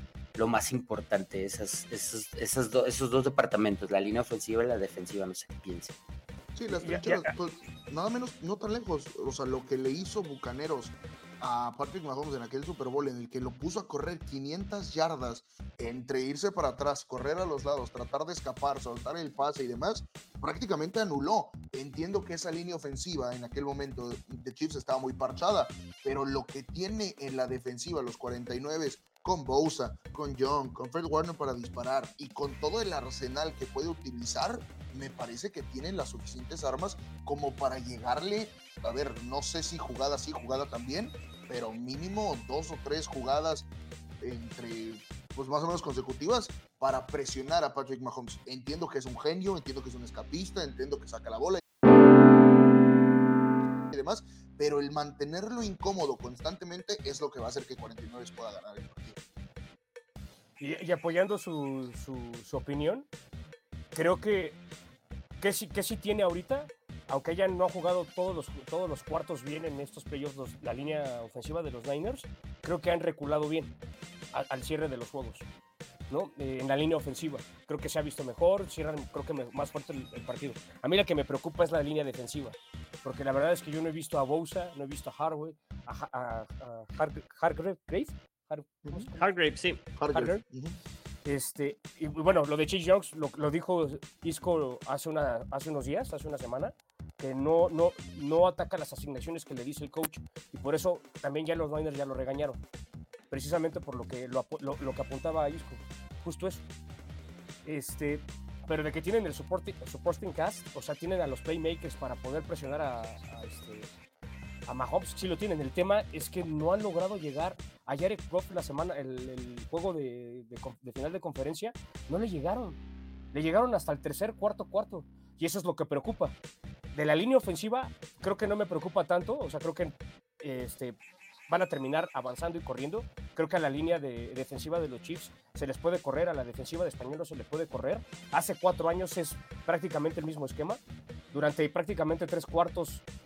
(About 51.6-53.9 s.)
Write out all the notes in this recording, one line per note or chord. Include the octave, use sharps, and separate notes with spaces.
C3 A3 B3 D4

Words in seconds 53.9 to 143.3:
y demás, pero el mantenerlo incómodo constantemente es lo que va a hacer que 49 pueda ganar el partido. Y, apoyando su, su, opinión, creo que que sí, que sí tiene ahorita, aunque ella no ha jugado todos los, todos los cuartos bien en estos playoffs, la línea ofensiva de los Niners, creo que han reculado bien al, cierre de los juegos. ¿no? Eh, en la línea ofensiva. Creo que se ha visto mejor, cierran creo que más fuerte el, partido. A mí la que me preocupa es la línea defensiva, porque la verdad es que yo no he visto a Bosa, no he visto a Harway, a, a, a Hargrave, Hargrave, sí. Hargrave. Este, y bueno, lo de Chase Youngs lo, dijo Isco hace, una, hace unos días, hace una semana, que no, no, no ataca las asignaciones que le dice el coach y por eso también ya los Niners ya lo regañaron. precisamente por lo que, lo, que apuntaba Isco, justo eso. Este, pero de que tienen el supporting, supporting cast, o sea, tienen a los playmakers para poder presionar a, a, este, a Mahomes, sí lo tienen. El tema es que no han logrado llegar a Jared Goff el, juego de, final de conferencia, no le llegaron. Le llegaron hasta el tercer, cuarto, cuarto. Y eso es lo que preocupa. De la línea ofensiva, creo que no me preocupa tanto. O sea, creo que este, van a terminar avanzando y corriendo. Creo que a la línea de, defensiva de los Chiefs se les puede correr, a la defensiva de Español no se le puede correr. Hace cuatro años es prácticamente el mismo esquema. Durante prácticamente tres cuartos,